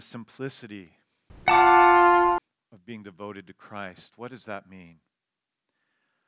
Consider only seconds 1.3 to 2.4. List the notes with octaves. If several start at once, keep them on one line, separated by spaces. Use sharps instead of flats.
F4 F#5 A5 D6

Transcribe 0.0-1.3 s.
simplicity